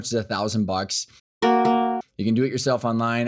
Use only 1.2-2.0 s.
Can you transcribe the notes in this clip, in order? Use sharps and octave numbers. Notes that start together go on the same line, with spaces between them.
A#3 F#4 A#4
A#3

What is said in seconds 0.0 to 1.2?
which is a thousand bucks.